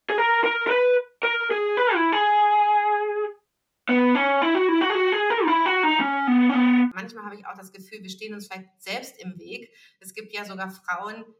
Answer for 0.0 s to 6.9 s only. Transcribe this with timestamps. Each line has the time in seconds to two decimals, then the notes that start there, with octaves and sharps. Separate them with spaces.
0.10 G#4
0.18 A#4
0.44 A#4
0.67 A#4
0.71 B4
1.23 A#4
1.51 G#4
1.77 B4
1.94 E4
2.12 G#4
3.89 B3
4.15 C#4
4.42 E4
4.55 F#4
4.68 E4
4.81 F#4
4.90 G#4
4.95 F#4
5.12 G#4
5.30 A#4
5.44 D#4
5.47 E4
5.66 F#4
5.83 D#4
6.00 C#4
6.27 B3
6.49 C#4
6.54 B3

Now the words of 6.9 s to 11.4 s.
Manchmal habe ich auch das Gefühl, wir stehen uns vielleicht selbst im Weg. Es gibt ja sogar Frauen,